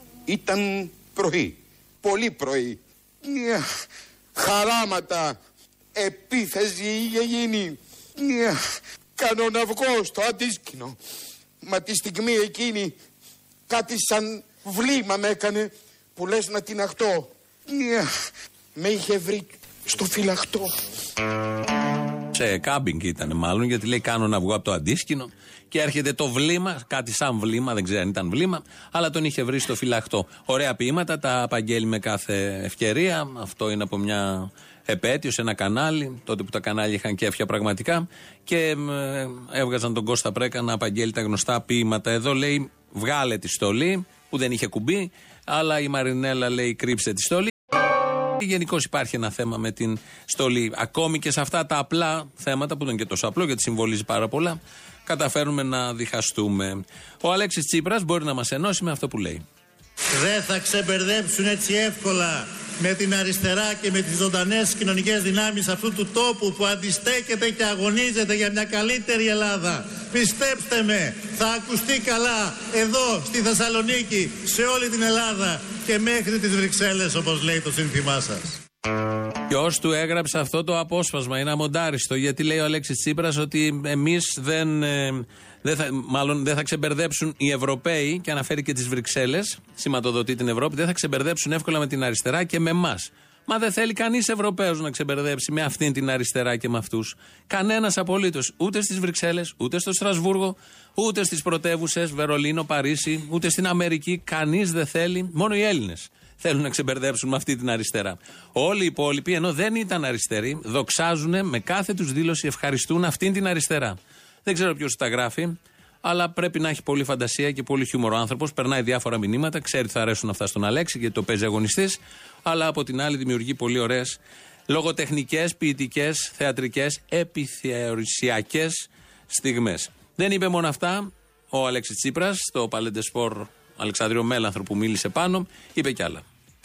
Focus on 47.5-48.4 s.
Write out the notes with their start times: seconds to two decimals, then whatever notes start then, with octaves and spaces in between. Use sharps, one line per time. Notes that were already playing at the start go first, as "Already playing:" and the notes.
47.72 D3 C4 C#5 D5 G5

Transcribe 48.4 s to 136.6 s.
Γενικώς υπάρχει ένα θέμα με την στολή. Ακόμη και σε αυτά τα απλά θέματα, που δεν είναι και τόσο απλό γιατί συμβολίζει πάρα πολλά, καταφέρουμε να διχαστούμε. Ο Αλέξης Τσίπρας μπορεί να μας ενώσει με αυτό που λέει. Δεν θα ξεμπερδέψουν έτσι εύκολα με την αριστερά και με τις ζωντανές κοινωνικές δυνάμεις αυτού του τόπου που αντιστέκεται και αγωνίζεται για μια καλύτερη Ελλάδα. Πιστέψτε με, θα ακουστεί καλά εδώ στη Θεσσαλονίκη, σε όλη την Ελλάδα και μέχρι τις Βρυξέλλες όπως λέει το σύνθημά σας. Ποιος του έγραψε αυτό το απόσπασμα, είναι αμοντάριστο. Γιατί λέει ο Αλέξης Τσίπρας ότι εμείς δεν. ε, δεν θα, μάλλον δεν θα ξεμπερδέψουν οι Ευρωπαίοι, και αναφέρει και τις Βρυξέλλες, σηματοδοτεί την Ευρώπη, δεν θα ξεμπερδέψουν εύκολα με την αριστερά και με εμάς. Μα δεν θέλει κανείς Ευρωπαίο να ξεμπερδέψει με αυτήν την αριστερά και με αυτούς. Κανένας απολύτως. Ούτε στις Βρυξέλλες, ούτε στο Στρασβούργο, ούτε στις πρωτεύουσες, Βερολίνο, Παρίσι, ούτε στην Αμερική. Κανείς δεν θέλει. Μόνο οι Έλληνες θέλουν να ξεμπερδέψουν με αυτή την αριστερά. Όλοι οι υπόλοιποι, ενώ δεν ήταν αριστεροί, δοξάζουν με κάθε τους δήλωση, ευχαριστούν αυτήν την αριστερά. Δεν ξέρω ποιος τα γράφει, αλλά πρέπει να έχει πολύ φαντασία και πολύ χιούμορ ο άνθρωπος. Περνάει διάφορα μηνύματα, ξέρει ότι θα αρέσουν αυτά στον Αλέξη γιατί το παίζει αγωνιστής, αλλά από την άλλη δημιουργεί πολύ ωραίες λογοτεχνικές, ποιητικές, θεατρικές, επιθεωρησιακές στιγμές. Δεν είπε μόνο αυτά ο Αλέξης Τσίπρας στο Παλέντε Σπορ Αλεξάνδριο Μέλανθρο που μίλησε πάνω, είπε κι άλλα.